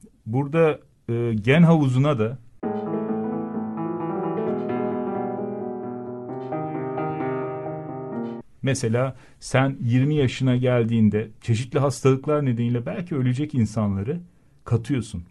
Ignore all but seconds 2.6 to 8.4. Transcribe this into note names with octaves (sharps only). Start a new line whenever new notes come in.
A2 G#3
E3
A3
A2
B3
E3
A2 A3
E3
F3
E3
G3
F#3
E3
A3
B2 G#3
B2
G#3
B2
G3
B2
B2 G#3
B2
B2
B2
C3
D#3
C3
D#3
C3
C3
D#3
C3
A#2 A#3